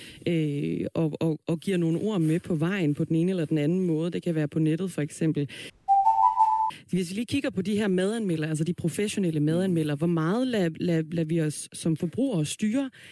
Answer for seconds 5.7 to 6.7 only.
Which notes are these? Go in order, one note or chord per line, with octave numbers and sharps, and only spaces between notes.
G5
A5
B5
A5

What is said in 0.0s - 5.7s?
øh, og, og, og giver nogle ord med på vejen på den ene eller den anden måde. Det kan være på nettet for eksempel.